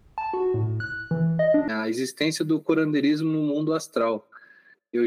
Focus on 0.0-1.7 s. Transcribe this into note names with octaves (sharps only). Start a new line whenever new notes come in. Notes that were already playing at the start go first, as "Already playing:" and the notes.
A5
F#4
A2
F#6
E3
D#5
D4